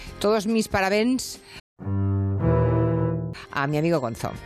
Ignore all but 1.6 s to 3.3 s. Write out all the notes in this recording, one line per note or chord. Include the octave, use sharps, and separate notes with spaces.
G2
D#2 A#2 E3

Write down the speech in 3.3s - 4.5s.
a mi amigo Gonzo.